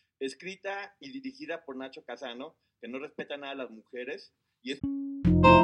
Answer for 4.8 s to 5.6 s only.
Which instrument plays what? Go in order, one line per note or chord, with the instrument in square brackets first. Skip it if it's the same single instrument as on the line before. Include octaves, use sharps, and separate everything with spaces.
[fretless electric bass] C#4
[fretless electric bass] F1 [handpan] F3 D#4
[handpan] A3 E4 [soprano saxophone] C5 [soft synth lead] A#5